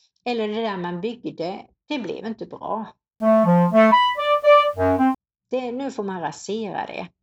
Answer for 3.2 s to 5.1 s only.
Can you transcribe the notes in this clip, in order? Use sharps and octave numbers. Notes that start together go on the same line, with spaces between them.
A3
F3
A3
B5
D5
D5
F#2
C4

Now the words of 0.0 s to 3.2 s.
Eller det där man byggde, det blev inte bra.